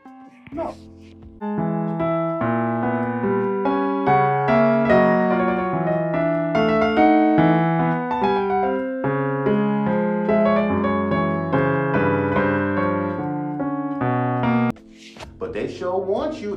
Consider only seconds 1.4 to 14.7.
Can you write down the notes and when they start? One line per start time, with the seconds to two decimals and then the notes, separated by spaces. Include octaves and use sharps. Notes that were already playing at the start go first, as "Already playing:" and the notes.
Already playing: G#3 A5
1.58 E3
2.00 E4
2.41 A#2
2.83 B3
3.23 G3
3.65 C#4 G#5
4.07 C#3 F#5
4.48 A#3 E5
4.85 E5
4.90 F#3 D#5
5.30 F4 D5
5.39 C#5
5.48 D5
5.58 C#5
5.73 E3
5.87 D#5
6.14 D4 E5
6.55 A3 F5
6.68 E5
6.81 F5
6.97 D#4 F#5
7.38 E3
7.79 B3
8.11 A5
8.21 G3 G#5
8.36 G5
8.50 F#5
8.63 C4 F5
9.04 C#3
9.46 G#3
9.86 F3
10.28 G#3 E5
10.45 C#5
10.56 D5
10.70 F#2
10.84 C#5
11.11 E3 C#5
11.53 C#3 C5
11.94 G2 B4
12.32 B4
12.36 G2 C5
12.77 F3 C#5
13.18 D3
13.60 C#4
14.01 B2
14.43 A#3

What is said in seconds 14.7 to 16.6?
But they sure want you.